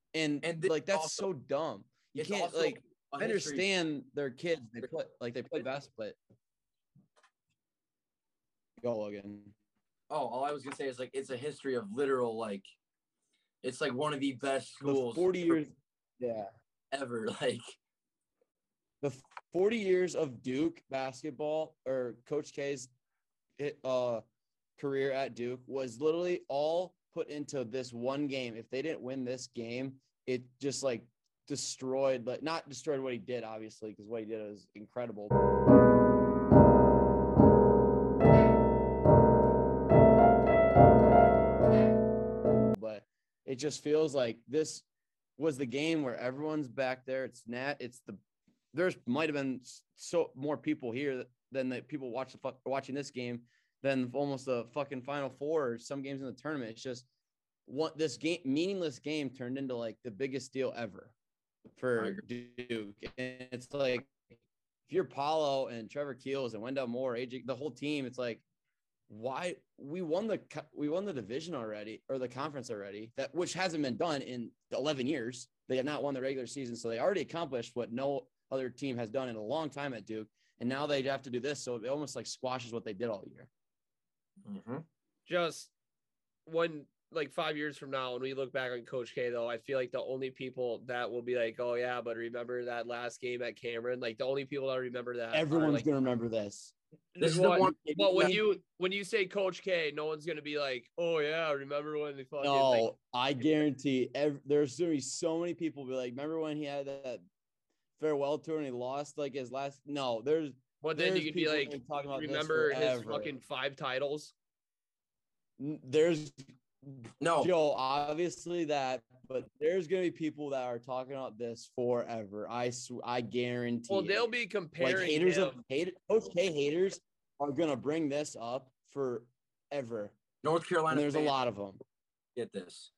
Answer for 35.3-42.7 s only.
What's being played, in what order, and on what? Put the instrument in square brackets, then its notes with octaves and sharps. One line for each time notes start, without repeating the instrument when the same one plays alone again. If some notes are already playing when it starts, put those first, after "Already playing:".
Already playing: [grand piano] C2 B2 G#3 B3
C2 B2 G#3 B3
C2 B2 G#3 B3
C2 B2 G#3 B3
C2 B2 A3 E5
C2 B2 A3
C2 B2 A3 E5
F5
E5
C2 B2 A3 F5
E5
F5
E5
B2 A3
B2 A3 E5